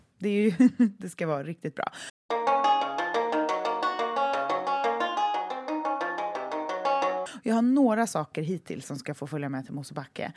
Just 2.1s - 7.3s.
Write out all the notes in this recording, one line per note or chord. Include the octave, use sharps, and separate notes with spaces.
A#3
C#4
G#4
C#3
F3
A#3
D#3
F#3
A#3
F#4
A#3
C#4
C#3
F#3
C#4
A#3
F4
G#4
F#3
C4
D#4
C#4
F3
G#3
C3
D#3
F#3
C#4
F#3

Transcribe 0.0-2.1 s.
Det, ju, det ska vara riktigt bra.